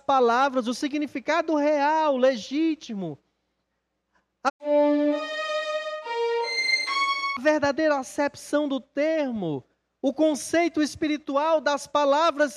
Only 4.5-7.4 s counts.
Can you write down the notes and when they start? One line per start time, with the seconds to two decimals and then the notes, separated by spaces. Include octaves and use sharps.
4.62 D4
5.14 D#5
6.02 A#4
6.43 C7
6.87 C#6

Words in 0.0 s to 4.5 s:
palavras, o significado real, legítimo, a